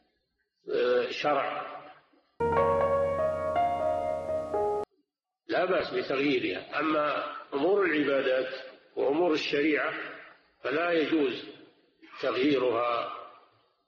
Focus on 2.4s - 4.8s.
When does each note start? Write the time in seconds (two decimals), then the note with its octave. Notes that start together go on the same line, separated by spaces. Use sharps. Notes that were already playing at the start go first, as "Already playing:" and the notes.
Already playing: F2 D#3 A#3 A#4
2.52 A#4
2.57 C#5
2.81 C#5
3.18 D#5
3.56 F5
3.80 D#5
4.29 D#5
4.54 G#4